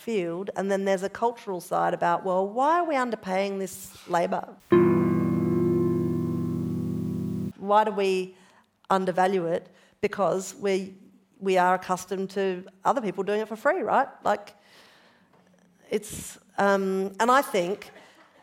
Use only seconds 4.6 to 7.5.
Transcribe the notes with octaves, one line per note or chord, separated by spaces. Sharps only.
G2 B2 E3 F4